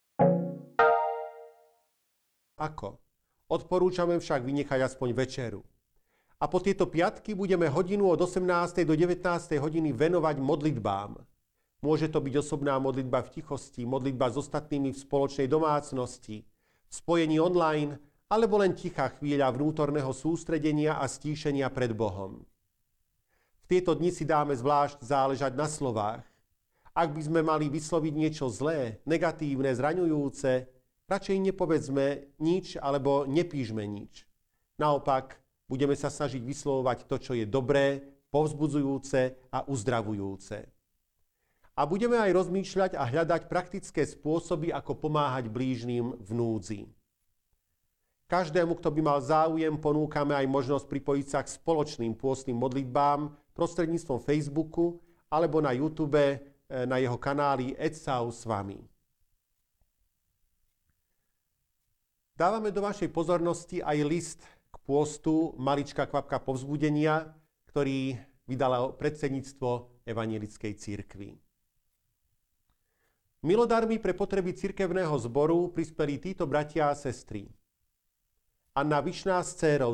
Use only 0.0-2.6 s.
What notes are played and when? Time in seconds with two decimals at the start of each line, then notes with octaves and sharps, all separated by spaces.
0.19 D3 F3 B3 C#4
0.79 A#4 D#5 F5 G5 A#5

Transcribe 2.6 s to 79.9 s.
ako. Odporúčame však vynechať aspoň večeru. A po tieto piatky budeme hodinu od 18. do 19. hodiny venovať modlitbám. Môže to byť osobná modlitba v tichosti, modlitba s ostatnými v spoločnej domácnosti, v spojení online, alebo len tichá chvíľa vnútorného sústredenia a stíšenia pred Bohom. V tieto dni si dáme zvlášť záležať na slovách. Ak by sme mali vysloviť niečo zlé, negatívne, zraňujúce, radšej nepovedzme nič alebo nepíšme nič. Naopak, budeme sa snažiť vyslovovať to, čo je dobré, povzbudzujúce a uzdravujúce. A budeme aj rozmýšľať a hľadať praktické spôsoby, ako pomáhať blížnym v núdzi. Každému, kto by mal záujem, ponúkame aj možnosť pripojiť sa k spoločným pôstnym modlitbám prostredníctvom Facebooku alebo na YouTube eh, na jeho kanáli Edsau s vami. Dávame do vašej pozornosti aj list k pôstu Malička kvapka povzbudenia, ktorý vydalo predsedníctvo Evangelickej církvy. Milodarmi pre potreby cirkevného zboru prispeli títo bratia a sestry. Anna Vyšná s dcerou